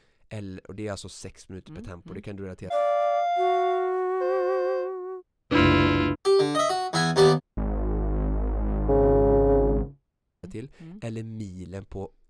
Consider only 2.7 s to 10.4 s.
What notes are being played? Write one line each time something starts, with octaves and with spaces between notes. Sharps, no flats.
D5 F5
F#4
C5
F#1 C2 A3 D4 E4 F4 B4
G4
D3
D#5 E5
F#4
E2 B3 E5 G#5
D#2 B3 G4 D5 D6
G#1
C#3